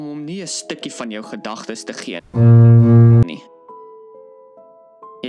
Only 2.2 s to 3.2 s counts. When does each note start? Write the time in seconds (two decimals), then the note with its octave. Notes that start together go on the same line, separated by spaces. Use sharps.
2.34 A#2
2.80 A#2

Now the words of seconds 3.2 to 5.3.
nie. Jy